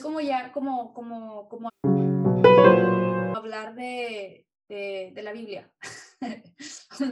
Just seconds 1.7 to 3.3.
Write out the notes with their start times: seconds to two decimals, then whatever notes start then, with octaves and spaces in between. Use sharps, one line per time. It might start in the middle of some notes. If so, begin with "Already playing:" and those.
1.84 C#3 F#3
2.24 B2 F#3
2.44 B4
2.58 C#5
2.64 A#2 F#3 C5